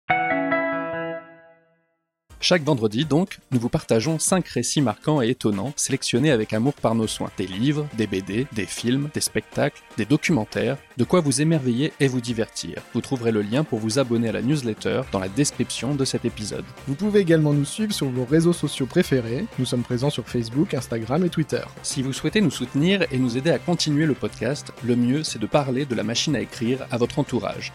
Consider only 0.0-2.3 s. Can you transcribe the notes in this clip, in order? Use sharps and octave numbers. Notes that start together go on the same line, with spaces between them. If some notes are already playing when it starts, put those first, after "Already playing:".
E3 F#5
C#4 E5
E4 E5
E3
E3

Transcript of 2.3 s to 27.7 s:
Chaque vendredi, donc, nous vous partageons 5 récits marquants et étonnants, sélectionnés avec amour par nos soins. Des livres, des BD, des films, des spectacles, des documentaires, de quoi vous émerveiller et vous divertir. Vous trouverez le lien pour vous abonner à la newsletter dans la description de cet épisode. Vous pouvez également nous suivre sur vos réseaux sociaux préférés. Nous sommes présents sur Facebook, Instagram et Twitter. Si vous souhaitez nous soutenir et nous aider à continuer le podcast, le mieux c'est de parler de la machine à écrire à votre entourage.